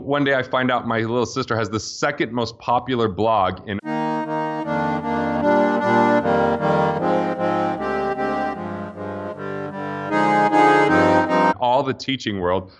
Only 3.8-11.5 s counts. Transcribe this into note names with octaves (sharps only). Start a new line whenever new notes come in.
D#3 A#3 D#4
D#3 A#3 D#4
F2 D#3 A#3 D4
F2 D#3 A#3 D4
A#2 G3 D4
A#2 G3 D4
F2 D#3 G3 A#3
F2 D#3 G3 A#3
G#2 F3 G#3 C4
G#2 F3 G#3 C4
D2 D3 G#3 C4 G4
D2 D3 G#3 C4 G4
G2 F3 G#3
G2 F3 G#3
G2 D3 G3
G2 D3 G3
D3 F3 G#3 D#4 G#4
D3 F3 G#3 D#4 G#4
G2 F3 C4 D#4
G2 F3 C4 D#4